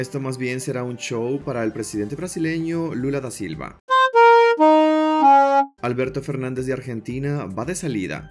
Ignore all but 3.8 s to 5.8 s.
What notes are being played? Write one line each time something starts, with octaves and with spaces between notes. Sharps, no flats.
C5
A#4
D#4
C#4